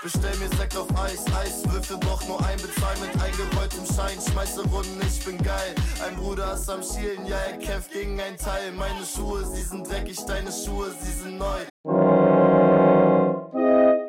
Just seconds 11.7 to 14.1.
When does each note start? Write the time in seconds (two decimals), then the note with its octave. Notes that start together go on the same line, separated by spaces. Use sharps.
11.88 D#3 E3 F#3 C#4 F4 C5
13.55 C4 E4 G#4 D#5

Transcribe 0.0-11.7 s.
Bestell mir Sekt auf Eis, Eiswürfel braucht nur ein Bezahl mit eingerolltem Schein. Schmeiße Runden, ich bin geil. Ein Bruder ist am Schielen, ja, er kämpft gegen ein Teil. Meine Schuhe, sie sind dreckig, deine Schuhe, sie sind neu.